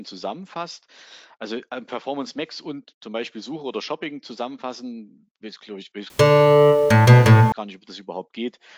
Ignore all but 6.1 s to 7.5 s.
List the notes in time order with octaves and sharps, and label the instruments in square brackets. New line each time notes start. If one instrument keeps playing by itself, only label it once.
[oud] D3
A2
B2
A2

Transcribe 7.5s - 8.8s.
gar nicht, ob das überhaupt geht,